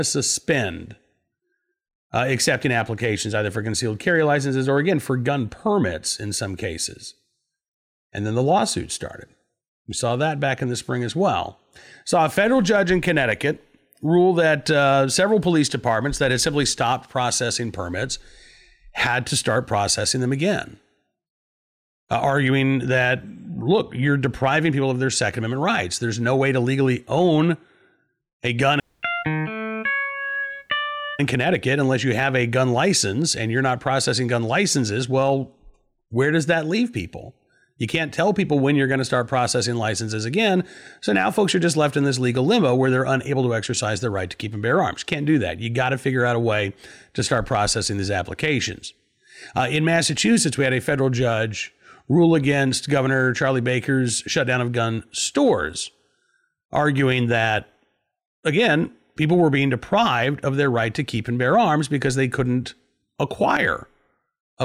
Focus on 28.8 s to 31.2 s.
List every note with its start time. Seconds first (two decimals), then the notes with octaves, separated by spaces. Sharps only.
29.04 F5
29.26 D#3
29.47 A3
29.85 C#5
30.71 D5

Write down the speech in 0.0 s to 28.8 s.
suspend uh, accepting applications either for concealed carry licenses or again for gun permits in some cases. And then the lawsuit started. We saw that back in the spring as well. Saw a federal judge in Connecticut rule that uh, several police departments that had simply stopped processing permits had to start processing them again, uh, arguing that, look, you're depriving people of their Second Amendment rights. There's no way to legally own a gun